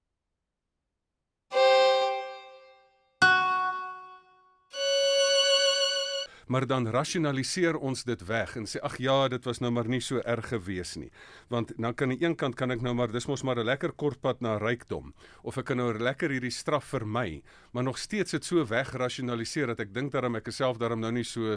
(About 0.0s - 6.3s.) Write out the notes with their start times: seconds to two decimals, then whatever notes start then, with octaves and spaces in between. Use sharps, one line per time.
1.53 G4 C5
3.22 F#4 F#6
4.74 C#5 F#6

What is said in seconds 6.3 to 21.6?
Maar dan rasionaliseer ons dit weg en sê ag ja, dit was nou maar nie so erg gewees nie. Want dan kan aan die een kant kan ek nou maar dis mos maar 'n lekker kort pad na rykdom of ek kan nou lekker hierdie straf vermy, maar nog steeds dit so weg rasionaliseer dat ek dink daarom ek self daarom nou nie so